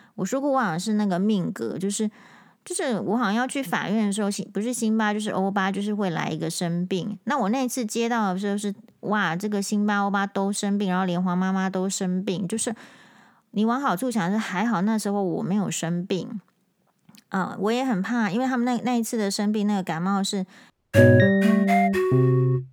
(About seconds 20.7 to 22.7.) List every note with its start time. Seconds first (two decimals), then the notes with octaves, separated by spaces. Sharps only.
20.95 G#2 B2 C#5
21.20 G3 A#6
21.42 A3
21.67 F5
21.94 F#4
22.12 C3